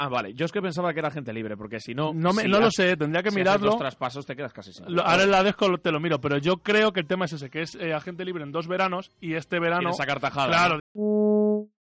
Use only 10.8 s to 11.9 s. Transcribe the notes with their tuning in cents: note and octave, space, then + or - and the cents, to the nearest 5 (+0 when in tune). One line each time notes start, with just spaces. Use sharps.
G#3 +25